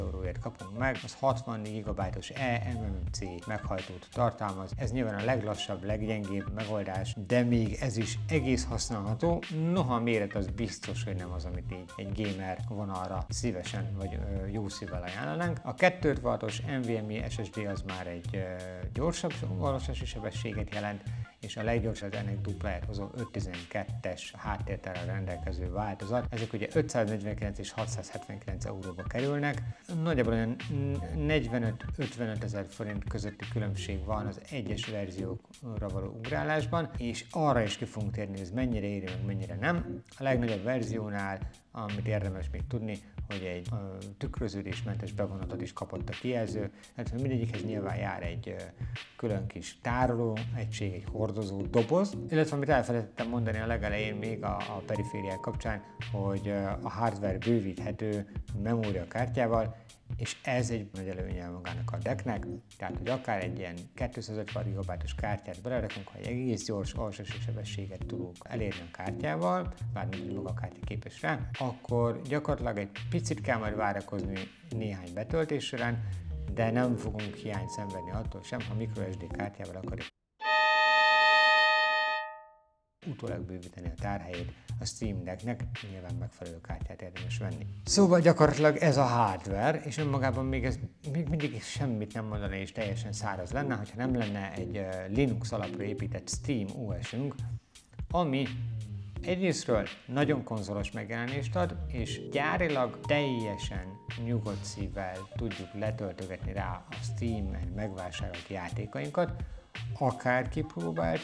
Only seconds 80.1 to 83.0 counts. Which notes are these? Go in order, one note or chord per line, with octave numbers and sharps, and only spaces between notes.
D#5 A5